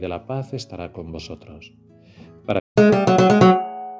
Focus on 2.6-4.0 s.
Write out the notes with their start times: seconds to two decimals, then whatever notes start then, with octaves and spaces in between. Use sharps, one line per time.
2.77 G#3
2.92 G3
3.07 F#3
3.18 F#3
3.30 G#3
3.41 F#3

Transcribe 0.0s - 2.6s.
de la paz estará con vosotros. Para